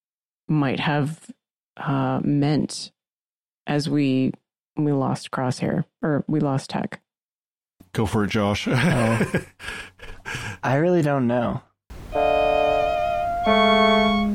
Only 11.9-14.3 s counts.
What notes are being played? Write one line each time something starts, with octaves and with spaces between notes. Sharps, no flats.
D3 D#5 F5
G#3 A3 C#6